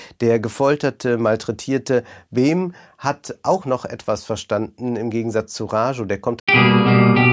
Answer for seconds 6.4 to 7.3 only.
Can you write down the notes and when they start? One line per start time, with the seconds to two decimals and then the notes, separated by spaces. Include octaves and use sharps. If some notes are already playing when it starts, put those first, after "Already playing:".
6.49 G4
6.54 B2 G3 A#3 G#4
6.85 B2 G3 A#3
7.16 B2 G4